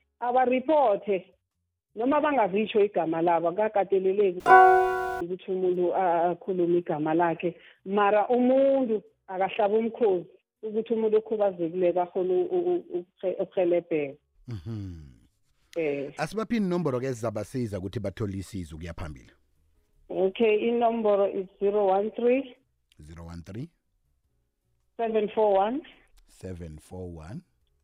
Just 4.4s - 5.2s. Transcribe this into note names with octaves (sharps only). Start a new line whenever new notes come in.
F#4 B4 F5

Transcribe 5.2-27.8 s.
ukuthi umuntu akhulume igama lakhe. Mara umuntu akahlaba umkhozi ukuthi umuntu okhubazekile akhona ukuhelebheka Mhm. Eh. Asibaphi inomboro ke ezizabasiza ukuthi bathole isizo kuya phambili? Okay, inomboro is 013 013 741 741